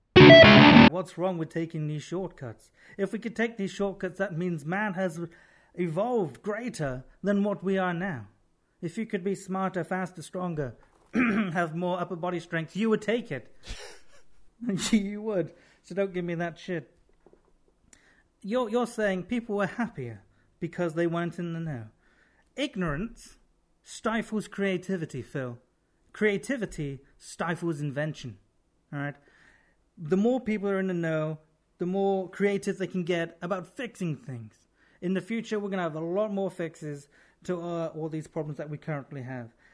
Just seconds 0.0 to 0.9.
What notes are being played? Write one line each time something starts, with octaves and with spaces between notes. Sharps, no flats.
D3 F#4
E5
G#3 C#5
D2
D#2 A#2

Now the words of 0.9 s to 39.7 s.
What's wrong with taking these shortcuts? If we could take these shortcuts, that means man has evolved greater than what we are now. If you could be smarter, faster, stronger, have more upper body strength, you would take it. you would. So don't give me that shit. You're, you're saying people were happier because they weren't in the know. Ignorance stifles creativity, Phil. Creativity stifles invention. All right. The more people are in the know, the more creative they can get about fixing things. In the future, we're going to have a lot more fixes to uh, all these problems that we currently have.